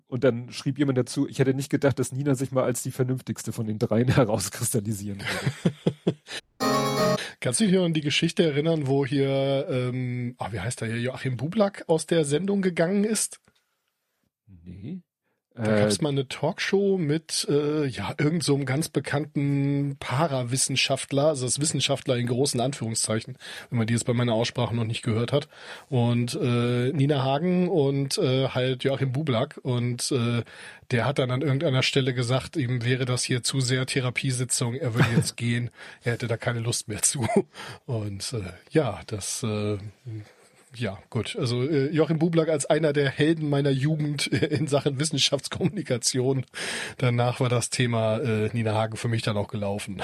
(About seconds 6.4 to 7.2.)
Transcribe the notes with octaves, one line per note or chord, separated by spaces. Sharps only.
C#3 A3 C4 D#5
C#5
C#5
C#3 F#3 A3 D#5